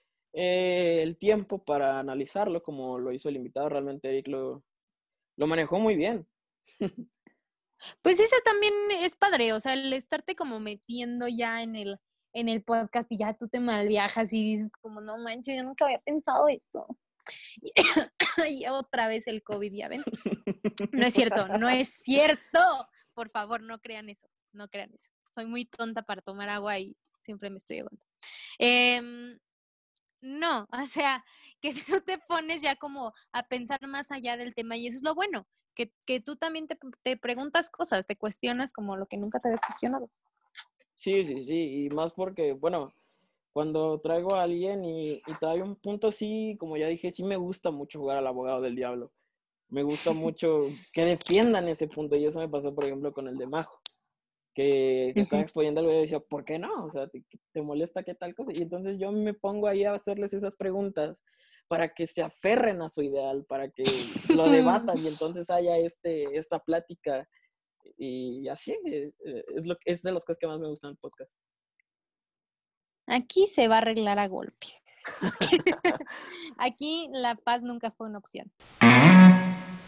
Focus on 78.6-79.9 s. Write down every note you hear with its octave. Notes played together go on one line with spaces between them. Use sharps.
A#2
B2
F#3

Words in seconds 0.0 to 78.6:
el tiempo para analizarlo, como lo hizo el invitado, realmente Eric lo, lo manejó muy bien. Pues eso también es padre, o sea, el estarte como metiendo ya en el, en el podcast y ya tú te malviajas y dices como, no manches, yo nunca había pensado eso. otra vez el COVID, ya ven. No es cierto, no es cierto. Por favor, no crean eso, no crean eso. Soy muy tonta para tomar agua y siempre me estoy llevando. Eh, no, o sea, que tú te pones ya como a pensar más allá del tema y eso es lo bueno, que, que tú también te, te, preguntas cosas, te cuestionas como lo que nunca te habías cuestionado. Sí, sí, sí, y más porque, bueno, cuando traigo a alguien y, y trae un punto sí, como ya dije, sí me gusta mucho jugar al abogado del diablo. Me gusta mucho que defiendan ese punto y eso me pasó, por ejemplo, con el de Majo que, están exponiendo algo y yo decía, ¿por qué no? O sea, ¿te, molesta qué tal cosa? Y entonces yo me pongo ahí a hacerles esas preguntas para que se aferren a su ideal, para que lo debatan y entonces haya este, esta plática. Y así, eh, es, lo, es de las cosas que más me gustan del podcast. Aquí se va a arreglar a golpes. Aquí la paz nunca fue una opción.